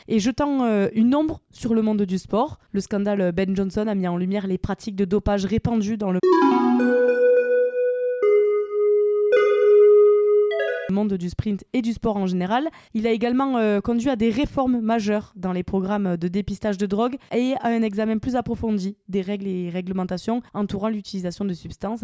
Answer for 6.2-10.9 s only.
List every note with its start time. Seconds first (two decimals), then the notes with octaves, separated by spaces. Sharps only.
6.23 F#4
6.32 E4
6.42 C#4
6.51 B3
6.79 B4
7.08 B4
7.37 B4
8.22 G#4
9.32 B4
9.37 G#4
10.51 E5
10.60 C#5
10.68 B4